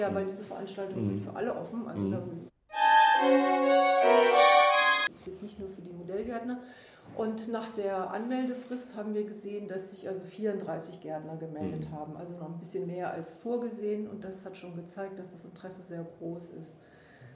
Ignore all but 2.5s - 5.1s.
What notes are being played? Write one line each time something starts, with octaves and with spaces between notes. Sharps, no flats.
D#5 G#5 A5 G6
C#4 F#4 C5
C#5 F#5
B3 F#4 A#4 E5 G5
D5 F#5 G5 C#6 D6 A#6
C6 D#6 G#6